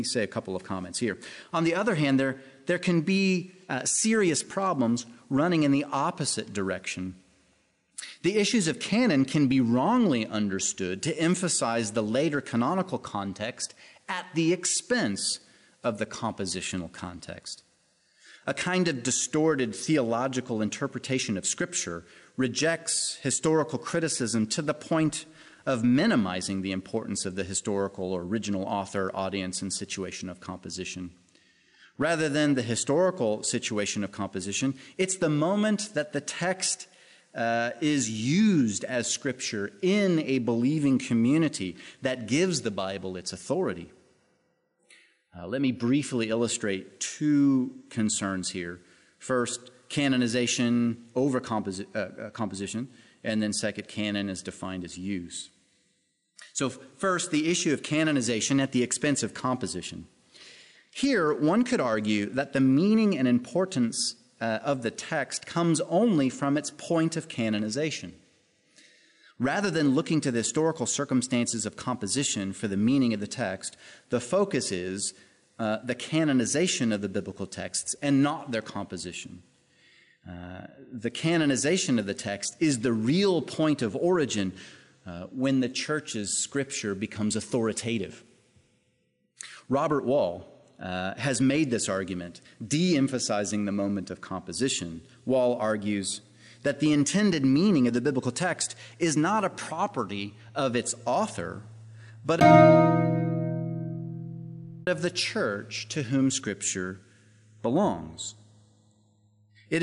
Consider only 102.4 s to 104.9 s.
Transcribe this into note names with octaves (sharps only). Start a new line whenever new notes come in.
B2 E3 D#4 F5